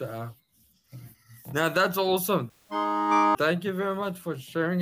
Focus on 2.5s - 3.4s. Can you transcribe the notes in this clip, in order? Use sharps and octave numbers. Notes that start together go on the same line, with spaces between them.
G#3 D#4 G#4 C6
D6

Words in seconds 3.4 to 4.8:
Thank you very much for sharing,